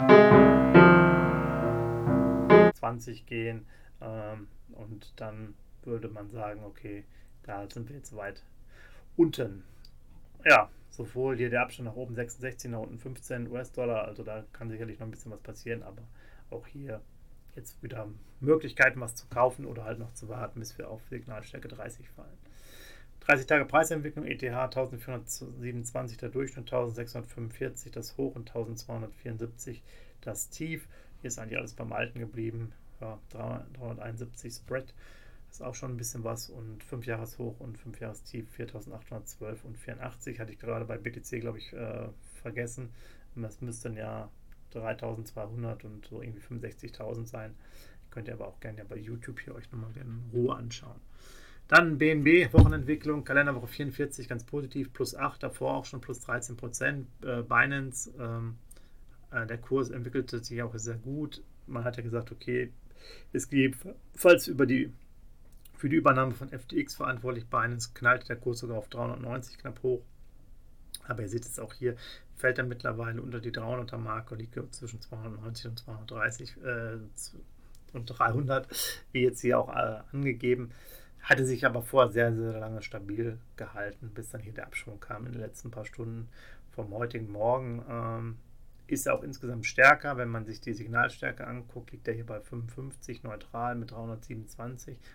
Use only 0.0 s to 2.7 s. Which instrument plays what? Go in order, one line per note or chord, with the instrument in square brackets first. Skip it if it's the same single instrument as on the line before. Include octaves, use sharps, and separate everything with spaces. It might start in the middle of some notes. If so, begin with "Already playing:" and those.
Already playing: [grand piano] C3
[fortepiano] G#3
[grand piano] C2 [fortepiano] G#3
[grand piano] D#3 [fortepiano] F3
[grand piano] A#3
A#2
C2
[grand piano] F3 [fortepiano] G#3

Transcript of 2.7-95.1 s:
20 gehen. Ähm, und dann würde man sagen, okay, da sind wir jetzt weit unten. Ja, sowohl hier der Abstand nach oben 66, nach unten 15 US-Dollar, also da kann sicherlich noch ein bisschen was passieren, aber auch hier jetzt wieder Möglichkeiten, was zu kaufen oder halt noch zu warten, bis wir auf Signalstärke 30 fallen. 30 Tage Preisentwicklung, ETH 1427, der Durchschnitt 1645, das Hoch und 1274, das Tief. Hier ist eigentlich alles beim Alten geblieben. Ja, 371 Spread ist auch schon ein bisschen was und 5 Jahres Hoch und 5 Jahres Tief 4812 und 84 hatte ich gerade bei BTC glaube ich äh, vergessen. Das müssten ja 3200 und so irgendwie 65.000 sein. Könnt ihr aber auch gerne ja bei YouTube hier euch nochmal in Ruhe anschauen. Dann BNB, Wochenentwicklung, Kalenderwoche 44, ganz positiv, plus 8, davor auch schon plus 13 Prozent. Äh, Binance, ähm, äh, der Kurs entwickelte sich auch sehr gut. Man hat ja gesagt, okay, es geht, falls über die für die Übernahme von FTX verantwortlich. Binance knallte der Kurs sogar auf 390 knapp hoch. Aber ihr seht es auch hier, fällt er mittlerweile unter die 300er Marke, liegt zwischen 290 und 230 äh, und 300, wie jetzt hier auch äh, angegeben. Hatte sich aber vorher sehr, sehr lange stabil gehalten, bis dann hier der Abschwung kam in den letzten paar Stunden vom heutigen Morgen. Ähm, ist auch insgesamt stärker. Wenn man sich die Signalstärke anguckt, liegt er hier bei 55 neutral mit 327,